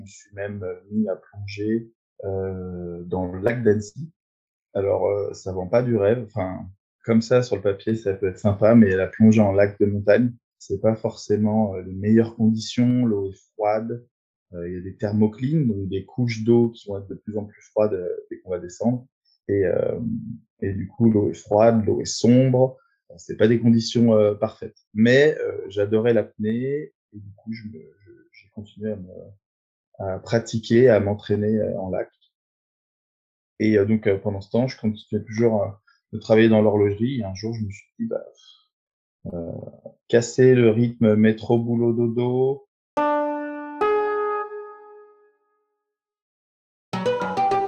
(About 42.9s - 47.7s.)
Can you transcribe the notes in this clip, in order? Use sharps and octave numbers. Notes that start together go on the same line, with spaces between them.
D4
G#4
F#3
B4
F#2
G4
G4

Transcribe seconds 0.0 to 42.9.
me suis même mis à plonger euh, dans le lac d'Annecy. Alors, euh, ça vend pas du rêve. Enfin, comme ça, sur le papier, ça peut être sympa, mais la plongée en lac de montagne, c'est pas forcément les meilleures conditions. L'eau est froide. Il y a des thermoclines, donc des couches d'eau qui vont être de plus en plus froides dès qu'on va descendre. Et, euh, et du coup, l'eau est froide, l'eau est sombre. C'est pas des conditions euh, parfaites. Mais euh, j'adorais l'apnée et du coup, je j'ai continué à, me, à pratiquer, à m'entraîner en lac. Et donc, pendant ce temps, je continuais toujours de travailler dans l'horlogerie. Et un jour, je me suis dit, bah, euh, casser le rythme métro boulot dodo